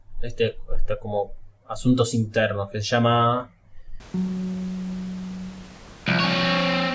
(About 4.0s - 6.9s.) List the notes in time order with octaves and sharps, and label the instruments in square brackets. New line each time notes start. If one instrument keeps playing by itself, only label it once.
[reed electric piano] F#3
[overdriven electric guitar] C2 [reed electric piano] F3
[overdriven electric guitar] C4 C#5